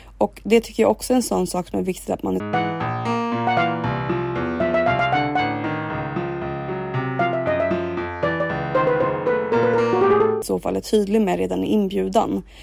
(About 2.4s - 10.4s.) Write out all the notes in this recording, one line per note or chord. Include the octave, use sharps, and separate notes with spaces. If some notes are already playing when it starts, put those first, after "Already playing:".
Already playing: G#2
E3 F#5
A#1
A#3
A#2
F#5
E3 F5
C2
F3
E2
F3 E5
E5
C2 F5
F5
D3 F#5
A1 F#5
D#3
C#2
F3
C#2
F#3
C3
F3 F5
E5
F#2 D#5
E5
F3
F2
E3 D5
D5
C#2
D#3 C5
B4
F#1 C5
A3 B4
A#2 A#4
B4
A#3 A#4
F#4
A2 G4
G#4
A4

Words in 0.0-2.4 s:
Och det tycker jag också är en sån sak som är viktigt att man i